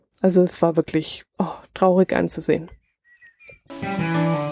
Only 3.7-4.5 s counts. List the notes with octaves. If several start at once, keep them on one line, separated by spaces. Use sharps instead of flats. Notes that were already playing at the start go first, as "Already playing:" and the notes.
Already playing: C#4 E4
G3
E3
D4
D3